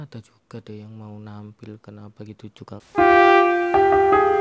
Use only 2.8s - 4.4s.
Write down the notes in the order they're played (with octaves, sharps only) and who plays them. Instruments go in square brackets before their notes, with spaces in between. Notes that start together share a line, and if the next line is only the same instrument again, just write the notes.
[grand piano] F4 [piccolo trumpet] G4
[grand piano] G4
G4
G#4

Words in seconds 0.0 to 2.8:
ada juga deh yang mau nampil kenapa gitu juga